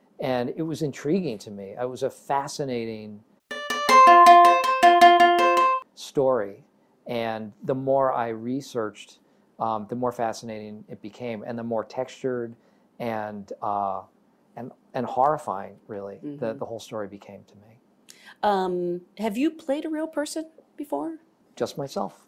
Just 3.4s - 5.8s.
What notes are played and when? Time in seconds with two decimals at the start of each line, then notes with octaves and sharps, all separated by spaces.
3.51 D5
3.70 D5
3.89 C5 C6
4.07 F4
4.26 F4
4.45 C5
4.64 C5
4.83 F4
5.01 F4
5.20 F4
5.39 C5
5.57 C5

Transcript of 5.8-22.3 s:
story. And the more I researched, um, the more fascinating it became, and the more textured and uh, and and horrifying, really, mm-hmm. the the whole story became to me. Um, have you played a real person before? Just myself.